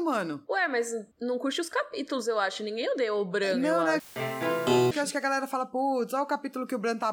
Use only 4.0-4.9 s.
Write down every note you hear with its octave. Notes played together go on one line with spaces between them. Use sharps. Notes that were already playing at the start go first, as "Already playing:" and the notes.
C3 A3 C4
E3 F4 B4
B2